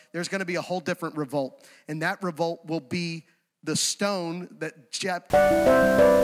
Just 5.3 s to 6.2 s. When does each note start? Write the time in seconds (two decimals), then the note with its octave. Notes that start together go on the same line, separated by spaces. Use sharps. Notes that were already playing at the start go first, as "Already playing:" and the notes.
5.34 G3 D5 F#5
5.51 E4
5.66 C4 C5 E5
5.83 G3
5.98 C4 B4 D5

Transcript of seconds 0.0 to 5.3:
There's going to be a whole different revolt. And that revolt will be the stone that